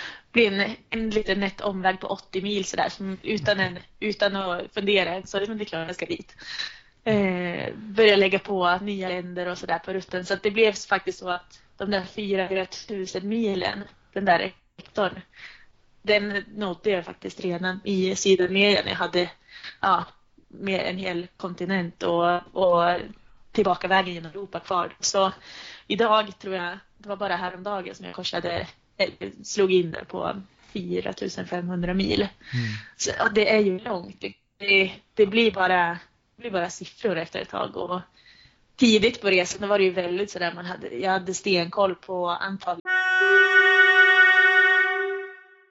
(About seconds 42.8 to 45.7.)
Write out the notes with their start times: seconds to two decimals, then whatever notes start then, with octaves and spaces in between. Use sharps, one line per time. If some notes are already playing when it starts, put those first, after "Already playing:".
42.88 F#4
43.21 G4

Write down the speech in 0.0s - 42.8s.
Det blir en, en liten nätt omväg på 80 mil sådär, som utan, en, utan att fundera så det är klart jag ska dit. Eh, börja lägga på nya länder och sådär på rutten. Så det blev faktiskt så att de där 4000 milen, den där rektorn, den nådde jag faktiskt redan i Sydamerika när jag hade ja, med en hel kontinent och, och tillbaka vägen genom Europa kvar. Så idag tror jag det var bara häromdagen som jag korsade, slog in där på 4500 mil. Mm. Så, det är ju långt. Det, det, blir bara, det blir bara siffror efter ett tag. Och tidigt på resan var det ju väldigt sådär, man hade, jag hade stenkoll på antal